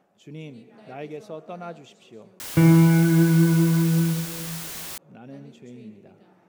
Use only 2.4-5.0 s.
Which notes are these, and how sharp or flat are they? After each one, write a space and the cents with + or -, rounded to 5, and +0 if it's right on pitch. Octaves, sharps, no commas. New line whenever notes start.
E3 +0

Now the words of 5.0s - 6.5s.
나는 죄인입니다.